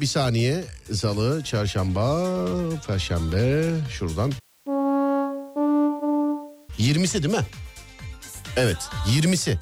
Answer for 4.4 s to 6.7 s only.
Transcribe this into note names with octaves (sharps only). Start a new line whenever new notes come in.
C#4
D4
D4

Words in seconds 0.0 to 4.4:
saniye. Salı, çarşamba, perşembe şuradan.